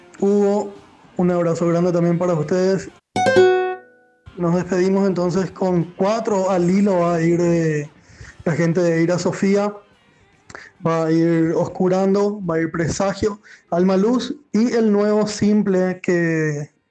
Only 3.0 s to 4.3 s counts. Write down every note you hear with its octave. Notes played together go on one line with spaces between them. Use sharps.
F#5
C5
F#4